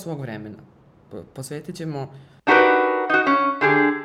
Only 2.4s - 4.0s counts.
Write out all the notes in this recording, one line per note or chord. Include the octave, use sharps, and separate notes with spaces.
D4 D#4 F#4 G4 A#4 B4
D#4 F#4
C#4
D3 G4 G#4